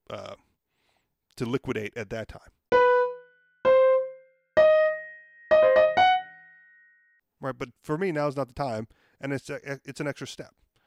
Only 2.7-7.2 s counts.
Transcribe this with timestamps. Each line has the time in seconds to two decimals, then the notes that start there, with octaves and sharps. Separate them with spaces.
2.72 B4
3.65 C5
4.57 D#5
5.51 D#5
5.62 C5
5.76 D#5
5.97 F#5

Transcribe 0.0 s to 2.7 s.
uh, to liquidate at that time,